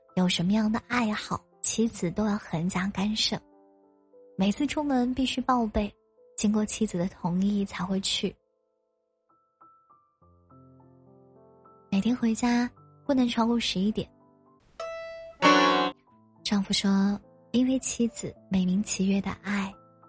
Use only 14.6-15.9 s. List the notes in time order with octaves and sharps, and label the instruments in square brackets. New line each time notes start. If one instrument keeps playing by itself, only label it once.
[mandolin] E5
[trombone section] E3 C#4 C5 [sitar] F#3 D4 [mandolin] F#4 A#4 F#6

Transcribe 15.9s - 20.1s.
丈夫说：“因为妻子美名其曰的爱，